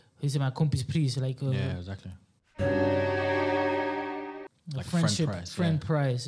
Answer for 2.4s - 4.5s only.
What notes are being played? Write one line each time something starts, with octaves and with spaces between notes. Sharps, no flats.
G2 C#3 D4 D#4 F#4 G4 C#5